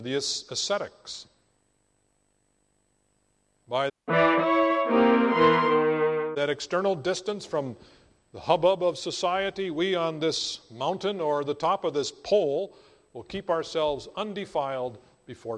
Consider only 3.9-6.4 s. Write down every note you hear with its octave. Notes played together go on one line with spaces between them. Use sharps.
E3 D5
E4 C#5
A#3 C4 D#4 G4 A#4
E3 B3 A#4 C6
D#3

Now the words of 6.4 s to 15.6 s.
that external distance from the hubbub of society, we on this mountain or the top of this pole will keep ourselves undefiled before